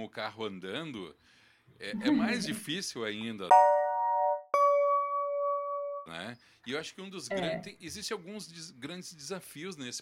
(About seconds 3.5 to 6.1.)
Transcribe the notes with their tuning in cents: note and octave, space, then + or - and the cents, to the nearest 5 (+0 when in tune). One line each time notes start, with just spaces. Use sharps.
D5 +0 F#5 +0 A#5 +15
D5 -45 C#6 +40